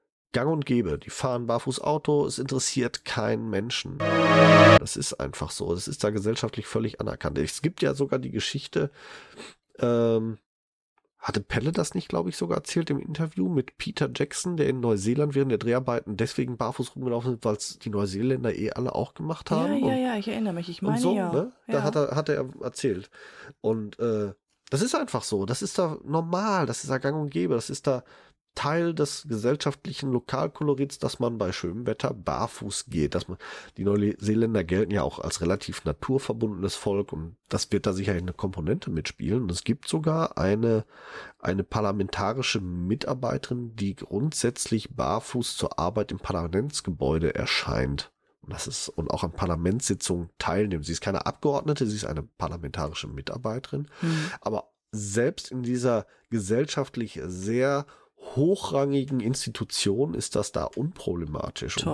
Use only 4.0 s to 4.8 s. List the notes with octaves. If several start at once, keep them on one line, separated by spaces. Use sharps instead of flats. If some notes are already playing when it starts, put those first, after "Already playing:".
Already playing: G#2 E3 C#5 D#5
D5 E5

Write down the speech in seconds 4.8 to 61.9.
Das ist einfach so. Das ist da gesellschaftlich völlig anerkannt. Es gibt ja sogar die Geschichte, ähm, hatte Pelle das nicht, glaube ich, sogar erzählt im Interview mit Peter Jackson, der in Neuseeland während der Dreharbeiten deswegen barfuß rumgelaufen ist, weil es die Neuseeländer eh alle auch gemacht haben. Ja, ja, ja, ich erinnere mich. Ich meine so, ja. Ne? Da ja. hat er, hat er erzählt. Und äh, das ist einfach so. Das ist da normal. Das ist da gang und gäbe. Das ist da Teil des gesellschaftlichen Lokalkolorits, dass man bei schönem Wetter barfuß geht. Dass man, die Neuseeländer gelten ja auch als relativ naturverbundenes Volk und das wird da sicherlich eine Komponente mitspielen. Und es gibt sogar eine, eine parlamentarische Mitarbeiterin, die grundsätzlich barfuß zur Arbeit im Parlamentsgebäude erscheint. Und das ist, und auch an Parlamentssitzungen teilnimmt. Sie ist keine Abgeordnete, sie ist eine parlamentarische Mitarbeiterin. Mhm. Aber selbst in dieser gesellschaftlich sehr hochrangigen Institution ist das da unproblematisch Toll.